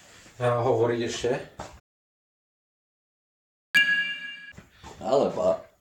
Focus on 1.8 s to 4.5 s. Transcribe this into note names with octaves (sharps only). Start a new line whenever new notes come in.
G#6 D7 F7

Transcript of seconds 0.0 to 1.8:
ja hovoriť ešte.